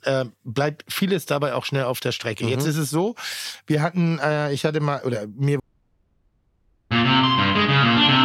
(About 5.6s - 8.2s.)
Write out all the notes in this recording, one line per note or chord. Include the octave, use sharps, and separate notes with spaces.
A#2
C3
C6
G2
G#3
C#3
A#2
D4
C3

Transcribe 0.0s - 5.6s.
äh, bleibt vieles dabei auch schnell auf der Strecke. Jetzt ist es so, wir hatten, äh, ich hatte mal, oder mir